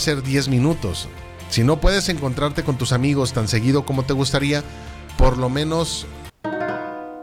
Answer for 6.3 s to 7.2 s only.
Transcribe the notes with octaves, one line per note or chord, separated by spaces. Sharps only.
D#4
F#4
F4
B3